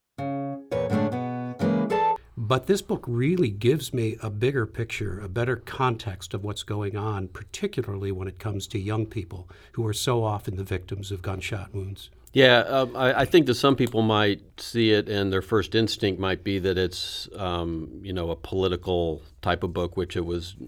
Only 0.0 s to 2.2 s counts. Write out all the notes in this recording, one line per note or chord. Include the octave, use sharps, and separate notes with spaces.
C#3
E2 A#2 B4 C#5
A2 D3 G#3 A3 D4
B2 B3
C#3 E3 G#3 A#3 B4
G#4 A4 B4 D5 A5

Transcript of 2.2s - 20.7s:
But this book really gives me a bigger picture, a better context of what's going on, particularly when it comes to young people who are so often the victims of gunshot wounds. Yeah, um, I, I, think that some people might see it, and their first instinct might be that it's, um, you know, a political type of book, which it was